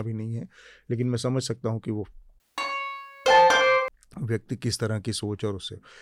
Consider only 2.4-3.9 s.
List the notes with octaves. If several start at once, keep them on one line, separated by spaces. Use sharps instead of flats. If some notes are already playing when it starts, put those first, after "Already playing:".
C#5
C5 G5 A5
C5 D6